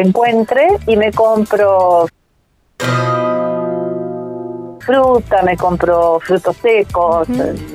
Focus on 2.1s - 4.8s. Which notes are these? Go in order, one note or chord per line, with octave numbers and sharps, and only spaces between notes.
B2 F3 E4 D#5